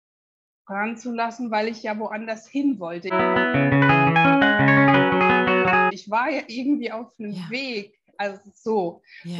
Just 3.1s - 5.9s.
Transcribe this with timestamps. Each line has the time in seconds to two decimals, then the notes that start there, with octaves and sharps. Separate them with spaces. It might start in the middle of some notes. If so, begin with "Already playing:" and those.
Already playing: F#3 E4
3.19 B3
3.36 B3
3.54 C#3
3.72 C#3
3.82 B4
3.89 E3 G#4
4.07 E3
4.16 G#5
4.25 C#4
4.41 G#3 F#5
4.59 C#3
4.68 C#5
4.77 C#4
4.88 G#4
4.94 F#3 B4
5.12 F#3
5.21 G#4
5.30 B3
5.47 F#3 F#4
5.65 F#3 F#4
5.73 G#4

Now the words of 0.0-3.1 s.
ranzulassen, weil ich ja woanders hin wollte.